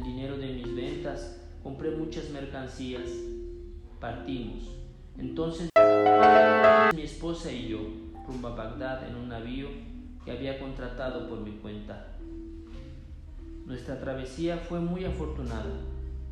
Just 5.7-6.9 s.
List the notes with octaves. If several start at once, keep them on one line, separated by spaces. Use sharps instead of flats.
G#2 E5
F#5
A3 F#5
E5
G#4 E5